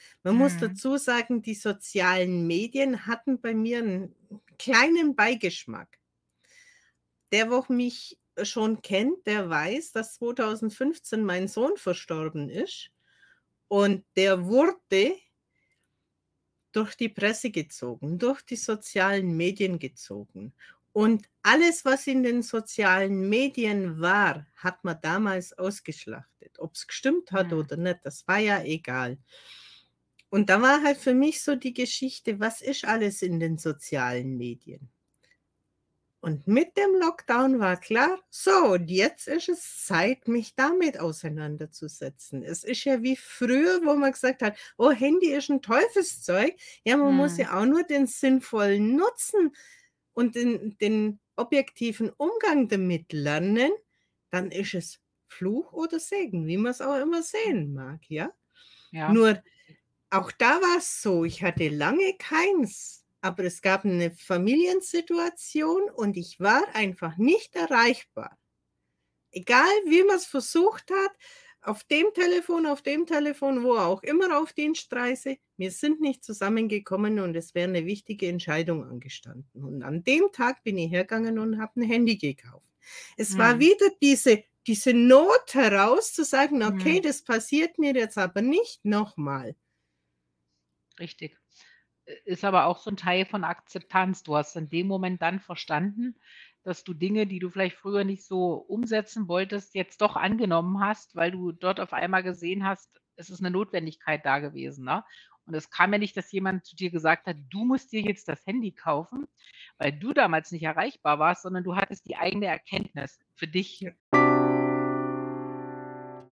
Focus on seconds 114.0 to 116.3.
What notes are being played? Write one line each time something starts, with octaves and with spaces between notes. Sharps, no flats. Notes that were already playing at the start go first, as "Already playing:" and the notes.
C3 D4 F#4 D6 B6